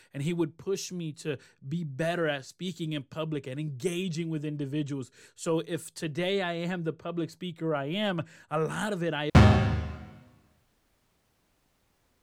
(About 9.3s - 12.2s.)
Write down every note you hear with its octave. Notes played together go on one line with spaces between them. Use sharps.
D#2 G#2 B2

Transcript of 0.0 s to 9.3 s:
And he would push me to be better at speaking in public and engaging with individuals. So if today I am the public speaker I am, a lot of it I